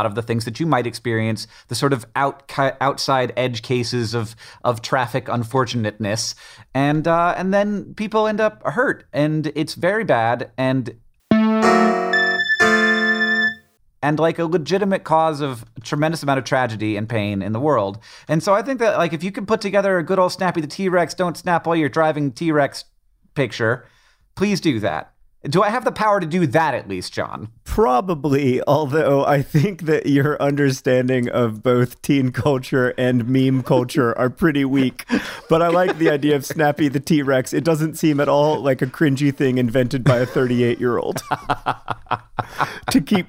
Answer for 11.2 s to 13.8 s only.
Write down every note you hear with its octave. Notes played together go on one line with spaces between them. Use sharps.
A3
F#3 A#3 E4
A6
F3 A3 F4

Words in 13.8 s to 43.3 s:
and like a legitimate cause of tremendous amount of tragedy and pain in the world. And so I think that like if you can put together a good old Snappy the T-Rex don't snap while you're driving T-Rex picture, please do that. Do I have the power to do that at least, John? Probably, although I think that your understanding of both teen culture and meme culture are pretty weak. But I like the idea of Snappy the T Rex. It doesn't seem at all like a cringy thing invented by a 38 year old to keep